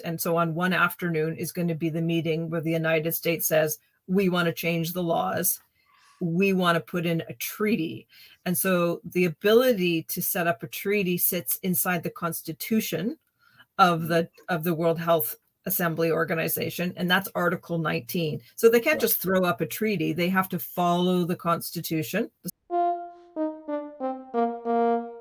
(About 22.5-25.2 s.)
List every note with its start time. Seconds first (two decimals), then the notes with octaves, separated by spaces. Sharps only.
22.71 F4
23.36 D#4
23.68 D4
24.01 C4
24.34 A#3
24.66 A#3